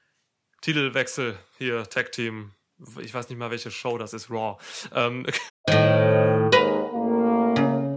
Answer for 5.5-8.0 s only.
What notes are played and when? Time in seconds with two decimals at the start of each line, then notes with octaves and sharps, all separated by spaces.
5.68 A2 D#3 C5 C#5 D#5
6.52 D#2 G#2 A#4 B4
6.93 A1 A2 A#3
7.56 C#3